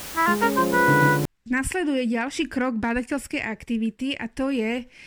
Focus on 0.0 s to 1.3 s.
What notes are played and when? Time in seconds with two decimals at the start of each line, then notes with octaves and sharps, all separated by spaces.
0.17 E4
0.27 G#3 F4
0.42 C#4 A#4
0.57 F3 C5
0.73 F3 B4
0.88 D3
1.02 D3